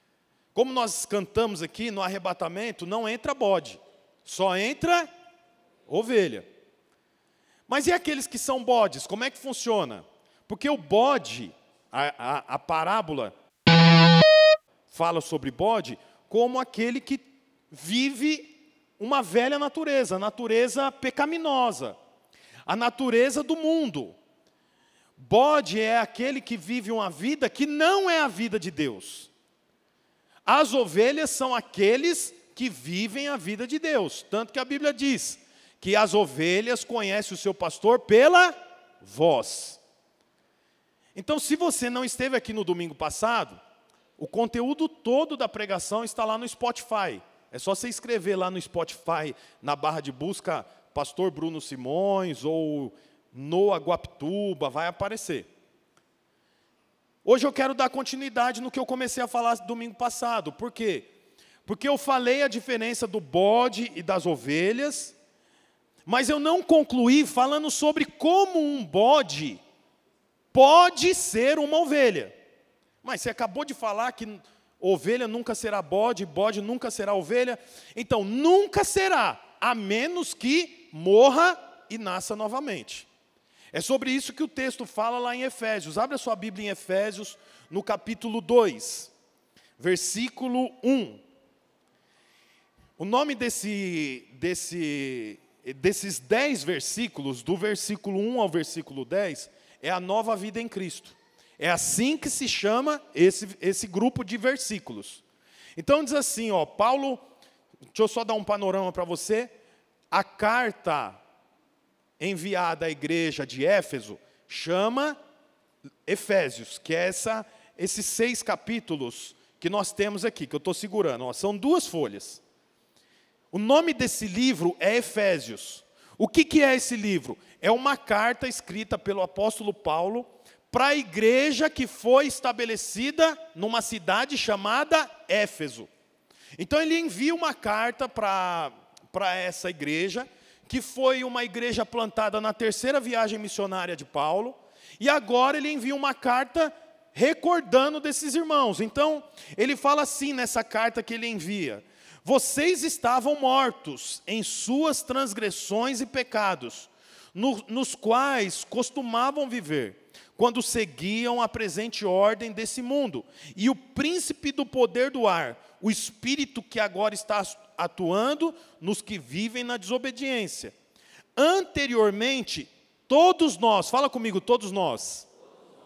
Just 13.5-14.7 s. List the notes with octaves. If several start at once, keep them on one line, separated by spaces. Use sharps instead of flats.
E3
D#5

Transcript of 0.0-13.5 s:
Como nós cantamos aqui no arrebatamento, não entra bode, só entra ovelha. Mas e aqueles que são bodes? Como é que funciona? Porque o bode, a, a, a parábola